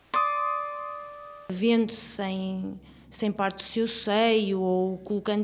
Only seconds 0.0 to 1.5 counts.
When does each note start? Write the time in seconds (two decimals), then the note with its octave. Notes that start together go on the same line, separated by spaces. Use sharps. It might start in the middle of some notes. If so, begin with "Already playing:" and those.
0.14 D5 C6 D#6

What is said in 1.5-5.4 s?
vendo-se sem sem parte do seu seio ou colocando